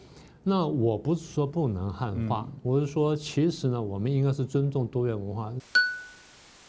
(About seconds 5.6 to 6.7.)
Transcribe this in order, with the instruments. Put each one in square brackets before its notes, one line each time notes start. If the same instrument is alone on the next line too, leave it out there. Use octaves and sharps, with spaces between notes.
[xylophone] F#6